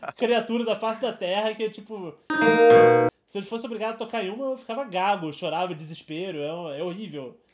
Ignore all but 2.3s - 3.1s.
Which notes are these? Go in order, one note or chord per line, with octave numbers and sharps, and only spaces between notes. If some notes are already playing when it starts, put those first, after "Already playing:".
Already playing: D#4
A#3
B2